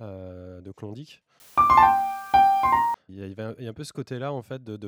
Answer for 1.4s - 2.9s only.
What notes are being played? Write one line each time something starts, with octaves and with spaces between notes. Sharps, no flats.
D6
C6
A5
G5
G5
C6
A#5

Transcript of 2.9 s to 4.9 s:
Il y, a, il y a un- a un peu ce côté-là en fait de,